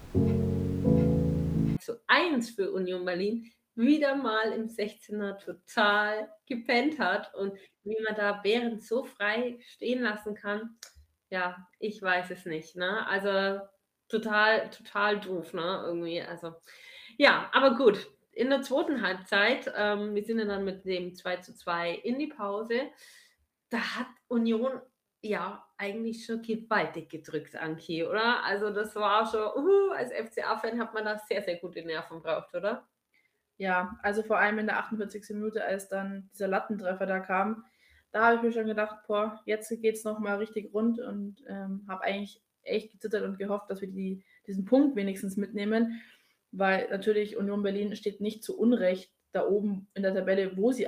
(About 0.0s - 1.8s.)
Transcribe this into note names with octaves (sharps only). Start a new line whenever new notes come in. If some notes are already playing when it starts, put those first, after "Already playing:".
F#2 C#3 A3
E2 C#3 A3 F#4 B4
C#3 E3 A3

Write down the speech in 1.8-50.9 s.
zu 1 für Union Berlin wieder mal im 16er total gepennt hat und wie man da Bären so frei stehen lassen kann, ja, ich weiß es nicht. Ne? Also total, total doof, ne? Irgendwie. Also ja, aber gut. In der zweiten Halbzeit, ähm, wir sind ja dann mit dem 2 zu 2 in die Pause, da hat Union ja eigentlich schon gewaltig gedrückt, Anki, oder? Also das war schon, uh, als FCA-Fan hat man da sehr, sehr gute Nerven braucht, oder? Ja, also vor allem in der 48. Minute, als dann dieser Lattentreffer da kam, da habe ich mir schon gedacht, boah, jetzt geht es nochmal richtig rund und ähm, habe eigentlich echt gezittert und gehofft, dass wir die, diesen Punkt wenigstens mitnehmen, weil natürlich Union Berlin steht nicht zu Unrecht da oben in der Tabelle, wo sie